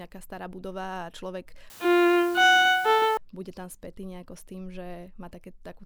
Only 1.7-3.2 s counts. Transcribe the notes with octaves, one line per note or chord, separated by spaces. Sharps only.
F4
F#5
A4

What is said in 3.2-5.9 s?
bude tam spätý nejako s tým, že má také, takú